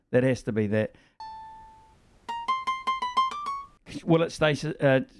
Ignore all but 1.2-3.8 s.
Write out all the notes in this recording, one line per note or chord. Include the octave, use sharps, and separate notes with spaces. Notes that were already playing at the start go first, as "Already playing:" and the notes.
Already playing: A5
A#5
C6
C6
C6
B5
C6
D6
C#6